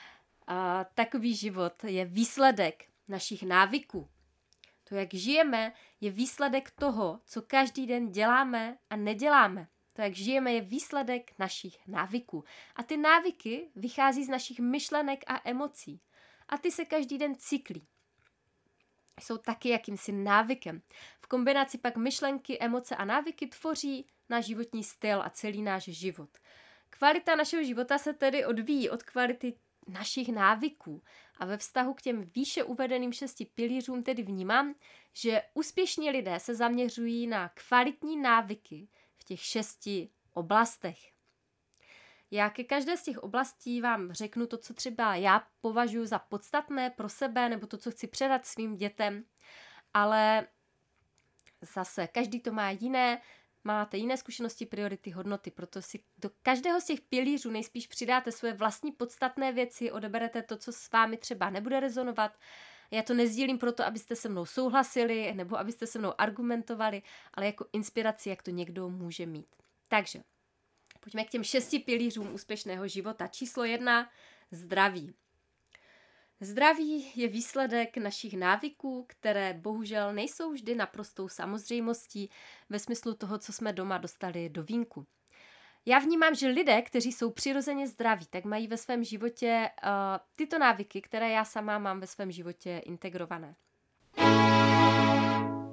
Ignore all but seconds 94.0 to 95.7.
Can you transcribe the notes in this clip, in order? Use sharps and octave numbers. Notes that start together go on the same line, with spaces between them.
A2 C#4 E4 G#4